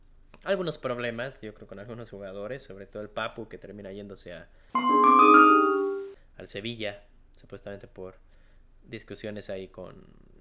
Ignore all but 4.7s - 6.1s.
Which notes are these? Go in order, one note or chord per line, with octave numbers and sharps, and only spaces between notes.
B3 C6
D4 G#4
C4 D6
D#4 G#4 D#6
D4 F6
G4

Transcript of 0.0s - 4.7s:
Algunos problemas, yo creo, con algunos jugadores, sobre todo el Papu que termina yéndose a,